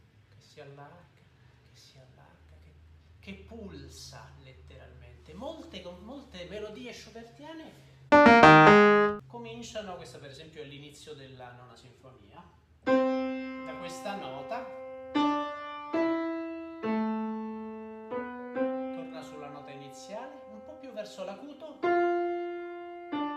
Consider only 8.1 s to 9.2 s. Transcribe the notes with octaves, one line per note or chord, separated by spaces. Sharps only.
D4
A#3
D#3
G#3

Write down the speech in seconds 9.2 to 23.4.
cominciano, questo per esempio è l'inizio della nona sinfonia, da questa nota, torna sulla nota iniziale, un po' più verso l'acuto,